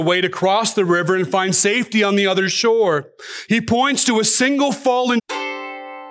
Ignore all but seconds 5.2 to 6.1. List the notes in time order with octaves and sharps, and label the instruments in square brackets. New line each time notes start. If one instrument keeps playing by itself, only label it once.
[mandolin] D4 G4 A4 C5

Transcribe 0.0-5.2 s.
way to cross the river and find safety on the other shore. He points to a single fallen